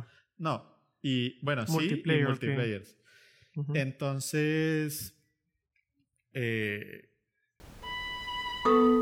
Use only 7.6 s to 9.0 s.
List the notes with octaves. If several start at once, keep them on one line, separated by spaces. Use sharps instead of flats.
B5
B3 A4 C#6 D#6